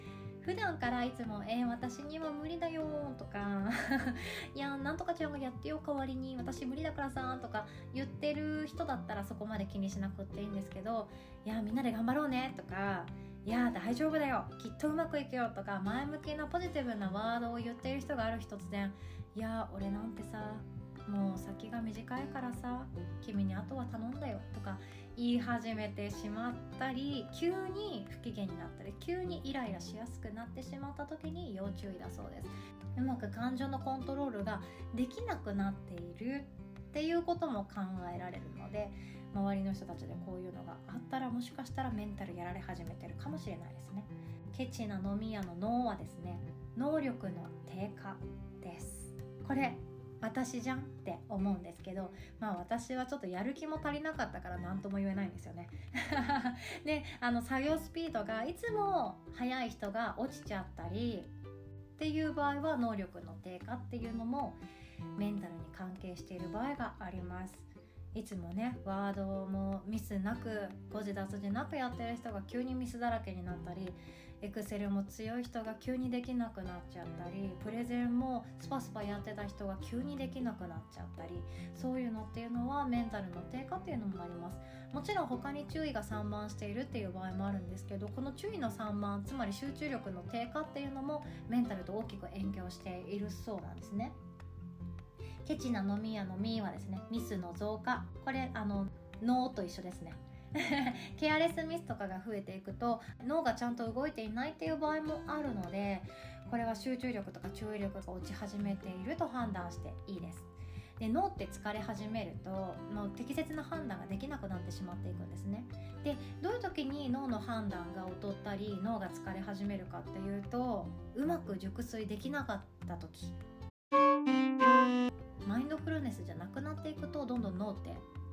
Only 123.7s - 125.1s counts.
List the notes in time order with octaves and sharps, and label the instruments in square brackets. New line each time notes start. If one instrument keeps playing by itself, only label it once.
[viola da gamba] D4 [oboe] C#5
[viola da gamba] C4
[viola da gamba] B3 [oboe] C5